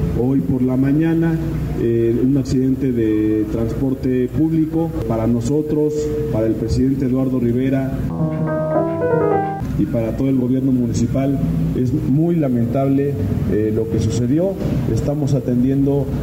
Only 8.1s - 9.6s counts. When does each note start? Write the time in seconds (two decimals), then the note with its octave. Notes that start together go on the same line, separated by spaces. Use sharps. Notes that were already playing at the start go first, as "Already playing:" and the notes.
Already playing: E2
8.19 D#3
8.38 D#3
8.47 D#4
8.57 D#3
8.71 D#4
8.75 G3 E4
8.94 G#2
9.01 B4
9.10 D#3 A#4
9.21 G#4
9.31 G3 G4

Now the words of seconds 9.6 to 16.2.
y para todo el gobierno municipal es muy lamentable eh, lo que sucedió. Estamos atendiendo